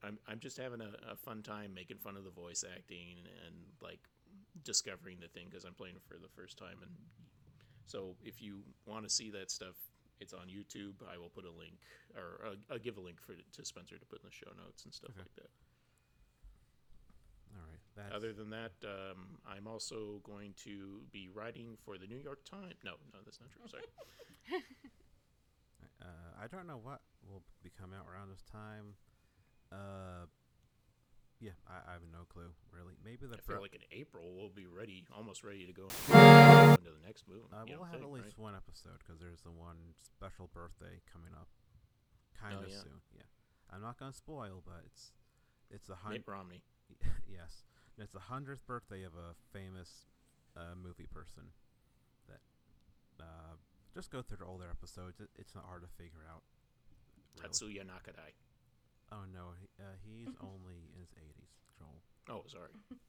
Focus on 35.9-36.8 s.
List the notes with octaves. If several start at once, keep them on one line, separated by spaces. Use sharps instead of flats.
D3 F#3 A#3 G#4 F5